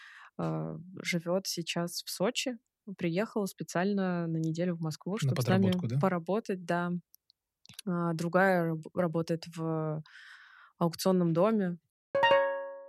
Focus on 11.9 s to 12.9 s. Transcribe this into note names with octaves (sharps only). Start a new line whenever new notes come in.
C#5
A#5
C#5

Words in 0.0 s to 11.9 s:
э, живет сейчас в Сочи, приехала специально на неделю в Москву, чтобы с нами да? поработать, да. А, другая работает в аукционном доме.